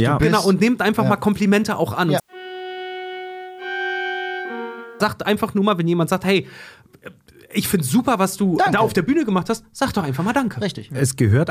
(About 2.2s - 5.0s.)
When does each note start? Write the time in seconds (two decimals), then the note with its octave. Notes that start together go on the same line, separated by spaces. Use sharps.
2.32 F#4
3.60 F#4 G5
4.48 A#3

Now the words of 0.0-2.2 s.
Ja. bist. Genau, und nehmt einfach Ja. mal Komplimente auch an Ja. und